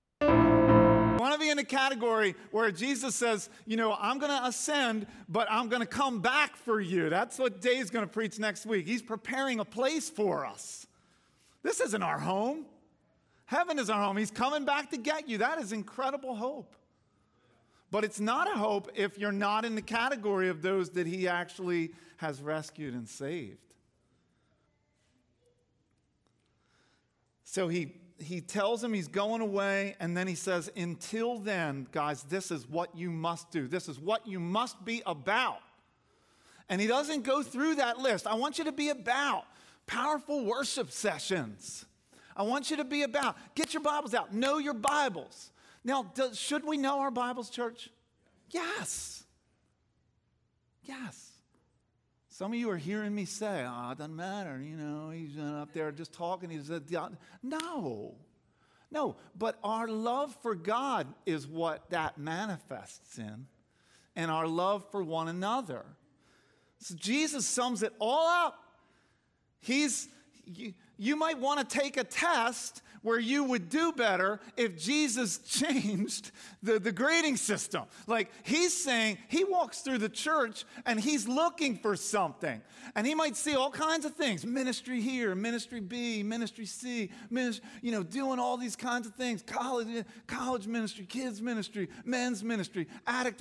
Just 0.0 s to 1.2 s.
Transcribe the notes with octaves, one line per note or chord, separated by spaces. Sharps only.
D4
A#1 A2 F3 E4
A#1 A2 F3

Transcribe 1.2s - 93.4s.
want to be in a category where Jesus says, you know, I'm going to ascend, but I'm going to come back for you. That's what Dave's going to preach next week. He's preparing a place for us. This isn't our home. Heaven is our home. He's coming back to get you. That is incredible hope. But it's not a hope if you're not in the category of those that he actually has rescued and saved. So he he tells him he's going away, and then he says, Until then, guys, this is what you must do. This is what you must be about. And he doesn't go through that list. I want you to be about powerful worship sessions. I want you to be about, get your Bibles out, know your Bibles. Now, does, should we know our Bibles, church? Yes. Yes. Some of you are hearing me say, oh, it doesn't matter, you know, he's up there just talking. He's a, no, no, but our love for God is what that manifests in, and our love for one another. So Jesus sums it all up. He's, you, you might want to take a test where you would do better if Jesus changed the, the grading system. Like he's saying, he walks through the church and he's looking for something. And he might see all kinds of things ministry here, ministry B, ministry C, ministry, you know, doing all these kinds of things college, college ministry, kids ministry, men's ministry, addict